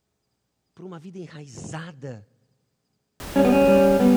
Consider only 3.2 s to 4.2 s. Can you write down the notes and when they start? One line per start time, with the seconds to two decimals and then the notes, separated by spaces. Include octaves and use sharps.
3.36 G3 C#4
3.45 B3
3.52 C#4
3.67 G3
3.99 G3 B3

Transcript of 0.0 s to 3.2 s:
para uma vida enraizada,